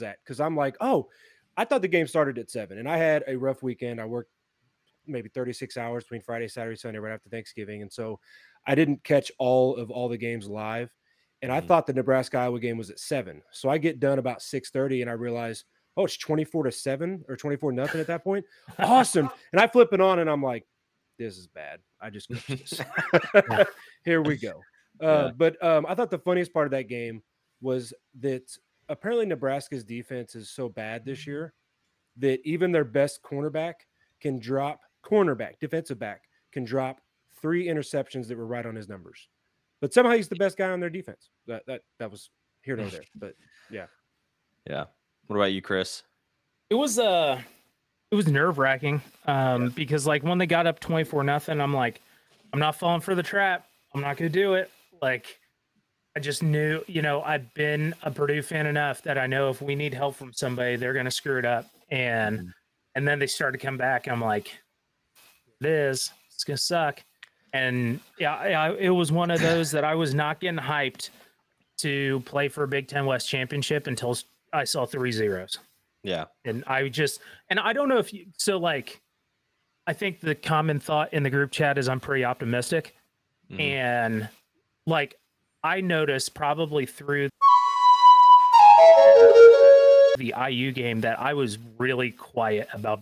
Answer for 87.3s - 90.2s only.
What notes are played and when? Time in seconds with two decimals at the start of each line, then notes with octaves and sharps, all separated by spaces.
87.42 C#6
87.49 B5
88.53 A#5
88.59 G#5
88.78 E5
88.96 C#5
89.15 A#4
89.28 G#4
89.33 A#4
89.52 C#5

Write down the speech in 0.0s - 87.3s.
at because I'm like, oh, I thought the game started at seven, and I had a rough weekend. I worked maybe 36 hours between Friday, Saturday, Sunday, right after Thanksgiving, and so I didn't catch all of all the games live. And I Mhm. thought the Nebraska Iowa game was at seven, so I get done about 6:30, and I realize oh, it's 24 to 7 or 24 nothing at that point. Awesome. and I flip it on and I'm like, this is bad. I just. Here we go. Uh, Yeah. But um, I thought the funniest part of that game was that apparently Nebraska's defense is so bad this year that even their best cornerback can drop cornerback, defensive back can drop three interceptions that were right on his numbers. But somehow he's the best guy on their defense. That that that was here nor there. But yeah. Yeah. What about you, Chris? It was uh it was nerve wracking. Um because like when they got up 24 nothing, I'm like, I'm not falling for the trap. I'm not gonna do it. Like I just knew, you know, I've been a Purdue fan enough that I know if we need help from somebody, they're gonna screw it up. And and then they started to come back. I'm like, it is, it's gonna suck. And yeah, I, it was one of those that I was not getting hyped to play for a Big Ten West championship until I saw three zeros Yeah. and I just and I don't know if you so like I think the common thought in the group chat is I'm pretty optimistic Mhm. and like I noticed probably through